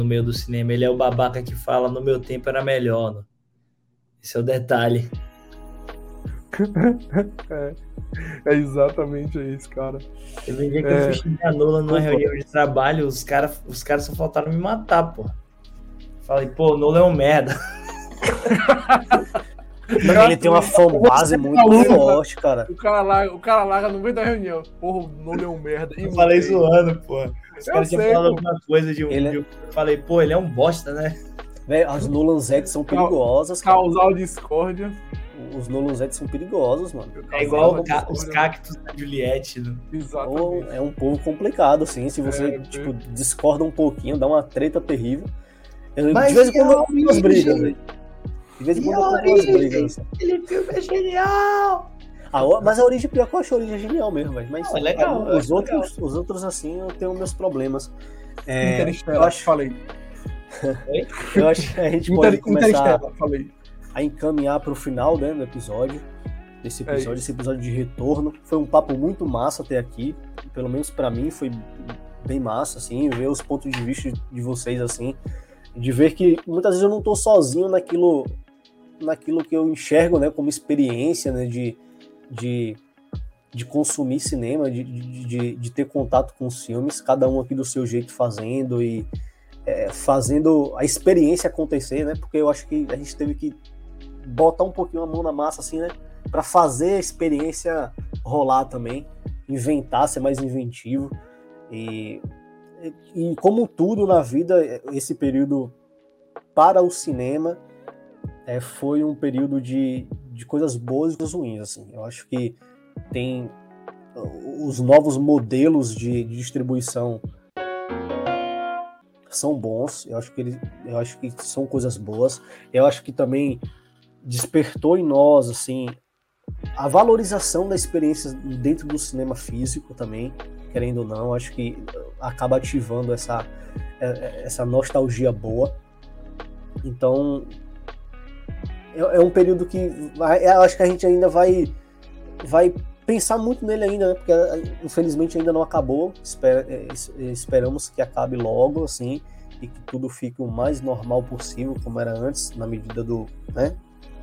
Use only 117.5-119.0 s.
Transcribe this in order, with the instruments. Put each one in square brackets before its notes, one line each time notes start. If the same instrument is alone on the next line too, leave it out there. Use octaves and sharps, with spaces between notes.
[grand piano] F#4 C#5
F2 A#3
B3 C#4 D#4
[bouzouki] F4